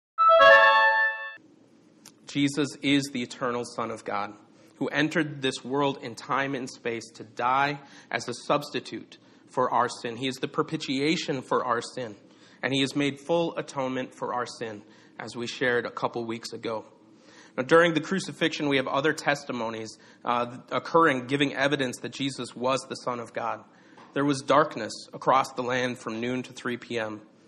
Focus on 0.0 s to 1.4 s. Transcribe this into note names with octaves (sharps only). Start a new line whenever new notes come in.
E6
E5
C#5
A5